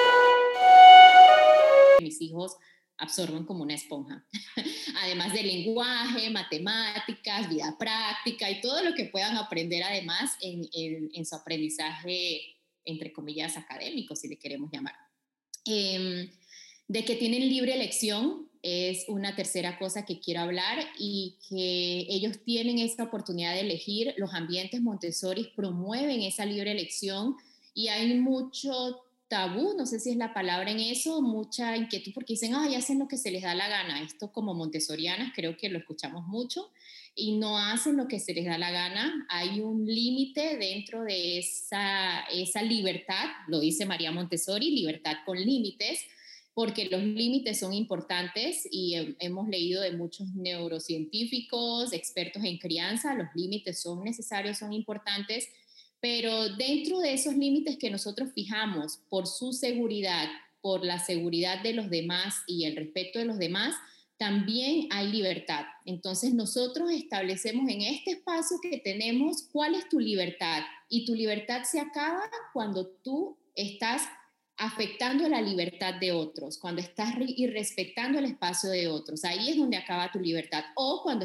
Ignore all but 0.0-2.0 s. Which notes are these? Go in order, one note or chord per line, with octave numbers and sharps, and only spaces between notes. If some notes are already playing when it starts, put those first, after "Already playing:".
Already playing: B4
F#5
D#5
C#5